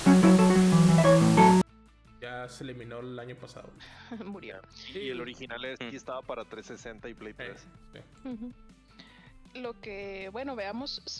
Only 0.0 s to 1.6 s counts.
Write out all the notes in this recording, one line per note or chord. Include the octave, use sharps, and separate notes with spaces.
F#3 C#4
F#3 E4
F#3 A4
F#4
F#3
E3
E3
E5
E3 C#5
A2
F#3 A4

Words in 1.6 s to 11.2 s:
Ya se eliminó el año pasado. Murió. Y el original es- Mm. sí estaba para 360 y Play Eh, 3. sí. Ujú. Lo que, bueno, veamos,